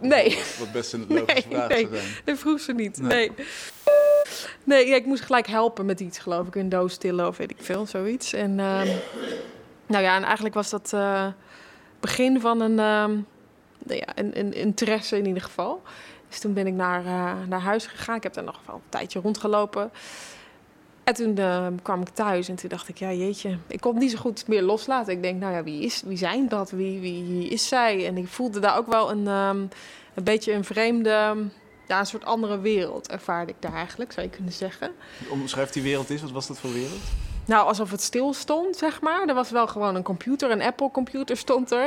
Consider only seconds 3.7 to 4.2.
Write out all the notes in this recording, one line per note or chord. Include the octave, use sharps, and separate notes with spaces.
D5